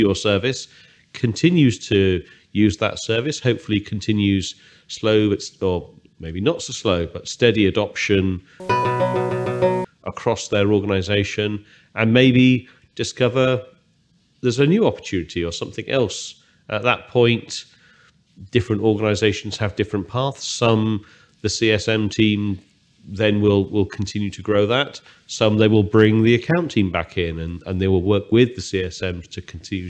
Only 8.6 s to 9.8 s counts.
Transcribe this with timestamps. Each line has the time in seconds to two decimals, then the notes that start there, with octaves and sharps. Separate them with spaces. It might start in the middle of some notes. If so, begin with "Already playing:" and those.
Already playing: F#3
8.69 B2 B4
8.85 B2
9.00 F#3
9.16 B2
9.31 B2
9.46 B2
9.62 F#3